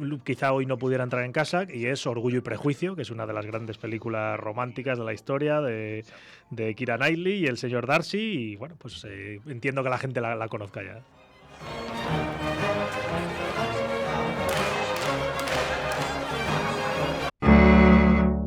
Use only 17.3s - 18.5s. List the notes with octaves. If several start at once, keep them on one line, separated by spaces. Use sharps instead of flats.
D2 F#3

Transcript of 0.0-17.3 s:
quizá hoy no pudiera entrar en casa, y es Orgullo y Prejuicio, que es una de las grandes películas románticas de la historia de, de Kira Knightley y el señor Darcy, y bueno, pues eh, entiendo que la gente la, la conozca ya.